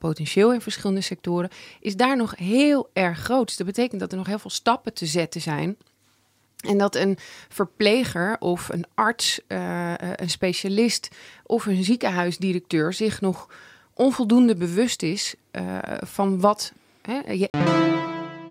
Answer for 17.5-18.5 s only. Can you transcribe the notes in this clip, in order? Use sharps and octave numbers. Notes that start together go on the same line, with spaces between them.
D3
F3
E4